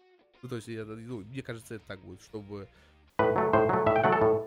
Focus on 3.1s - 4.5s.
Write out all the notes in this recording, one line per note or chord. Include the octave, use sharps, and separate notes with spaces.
A2 B4
F#3 A3
A2 C5
F#3 A3
A2 E5
G5
F#3 A3 F#5
A4
A2